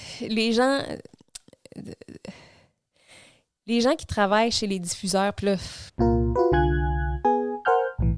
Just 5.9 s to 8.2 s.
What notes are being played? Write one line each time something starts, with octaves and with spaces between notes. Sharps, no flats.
C2 A#2 F4 A#4
F4 F#4 B4
C2 D3 F4 G#5 F#6 G#6
B3 G#4 G#5
A#4 C5 F#5 G#5 F6 G6
B1 A2 E3